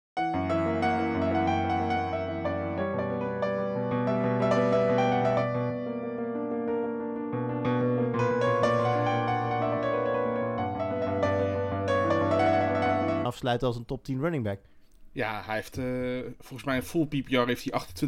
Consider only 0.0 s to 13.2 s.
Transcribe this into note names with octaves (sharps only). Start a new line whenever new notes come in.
E3 F#5
F#2
E3 E5
A#3
A#3 F#5
E3
F#2
E5
E3 F#5
F#2 G5
E3
F#5
A#3
F#5
A#3
F#2 E5
E3
F#2 D5
E3
G3 C#5
B2
D5
B3
B3 B4
G3 D5
G3
B2
B2
G3 E5
B2
G3 E5
D5
B3
B3 E5
B2
G5
B3
F#5
B2 E5
B2 D5
B2
B2
A#3
A#3
A#3
D4
A#3
D4 A#4
A#3
D4
D4
B2
D4
B2
B2
A#3
A#2
B4
A#2
C#5
A#2
A#2 D5
A#2
F#5
D4
G5
A#3
D4 F#5
A#3
F#5
D4 E5
A#2 D5
C#5
A#3 B4
C#5
D4 B4
A#3
C#5
A#2
G2 F#5
G2 E5
B3
G2 E5
G2 D5
B3
G2
G2
B3 C#5
E3
D5
G2
E5
E3 F#5
E5
E3 F#5
E5
B3 F#5
E5
F#5
G2 E5
E3
E5